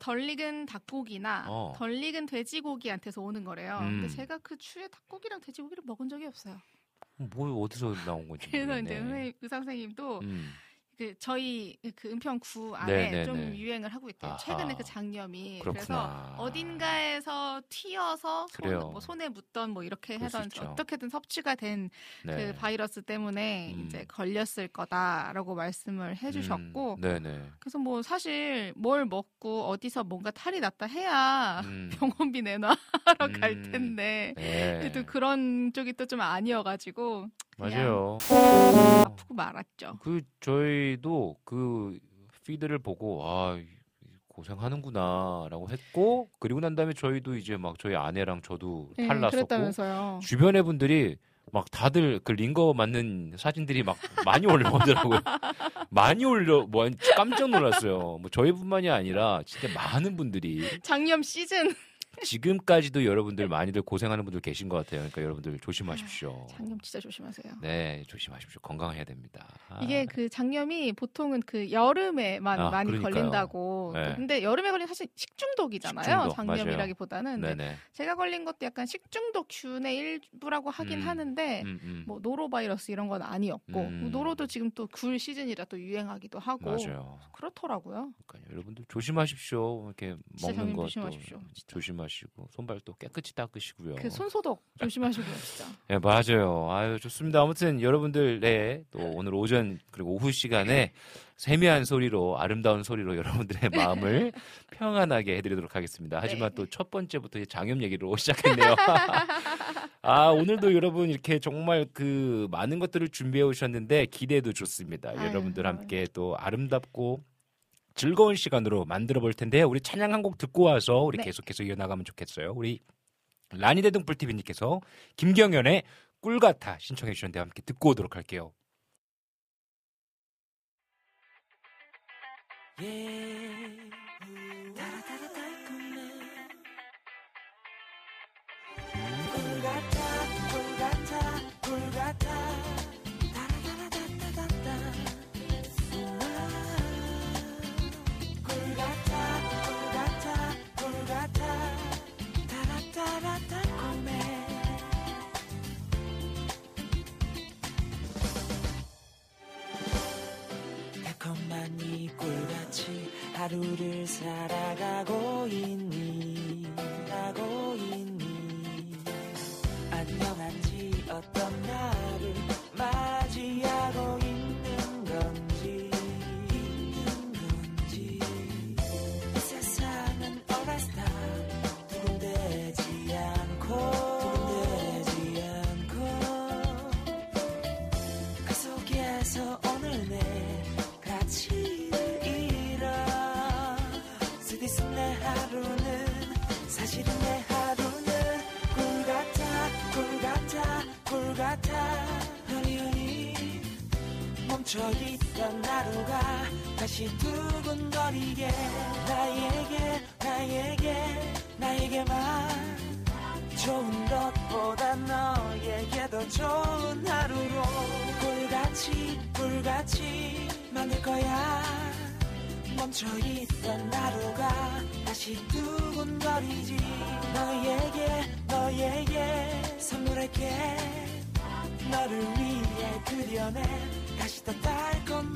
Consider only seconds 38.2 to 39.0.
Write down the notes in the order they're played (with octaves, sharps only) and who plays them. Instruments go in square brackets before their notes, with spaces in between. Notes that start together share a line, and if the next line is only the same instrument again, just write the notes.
[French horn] B3 [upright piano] C#4
[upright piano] G3
[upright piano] A#2 [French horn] G#3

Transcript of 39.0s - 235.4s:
아프고 말았죠. 그 저희도 그 피드를 보고 아 고생하는구나라고 했고 그리고 난 다음에 저희도 이제 막 저희 아내랑 저도 네, 탈났었고 그랬다면서요. 주변의 분들이 막 다들 그 링거 맞는 사진들이 막 많이 올라오더라고요. 많이 올려 뭐 깜짝 놀랐어요. 뭐 저희뿐만이 아니라 진짜 많은 분들이 장염 시즌 지금까지도 여러분들 많이들 고생하는 분들 계신 것 같아요. 그러니까 여러분들 조심하십시오. 장염 진짜 조심하세요. 네, 조심하십시오. 건강해야 됩니다. 아, 이게 그 장염이 보통은 그 여름에만 아, 많이 그러니까요. 걸린다고. 네. 근데 여름에 걸리면 사실 식중독이잖아요. 식중독, 장염이라기보다는. 근데 네네. 제가 걸린 것도 약간 식중독균의 일부라고 하긴 음, 하는데 음, 음. 뭐 노로바이러스 이런 건 아니었고 음. 노로도 지금 또굴 시즌이라 또 유행하기도 하고 맞아요. 그렇더라고요. 그러니까요. 여러분들 조심하십시오. 이렇게 먹는 것도 조심하십시오, 진짜. 조심하 시고 손발도 깨끗이 닦으시고요. 그 손소독 조심하시고요, 진짜. 네, 맞아요. 아유, 좋습니다. 아무튼 여러분들, 네, 또 오늘 오전 그리고 오후 시간에 세미한 소리로, 아름다운 소리로 여러분들의 마음을 평안하게 해드리도록 하겠습니다. 하지만 네. 또첫 번째부터 장염 얘기로 시작했네요. 아, 오늘도 여러분 이렇게 정말 그 많은 것들을 준비해 오셨는데 기대도 좋습니다. 아유. 여러분들 함께 또 아름답고 즐거운 시간으로 만들어 볼 텐데요. 우리 찬양 한곡 듣고 와서 우리 네. 계속해서 이어나가면 좋겠어요. 우리 라니대등 뿔TV님께서 김경연의 꿀 같아 신청해 주셨는데 함께 듣고 오도록 할게요. 달아달아 달콤해. 꿀 같아, 이 꿀같이 하루를 살아가고 있니? 가고 있니? 안녕한지 어떤 날을 맞 멈춰있던 하루가 다시 두근거리게 나에게 나에게 나에게만 좋은 것보다 너에게 더 좋은 하루로 꿀같이 꿀같이 만들 거야. 멈춰있던 하루가 다시 두근거리지. 너에게 너에게 선물할게. 너를 위해 그려낸 다시 더 달콤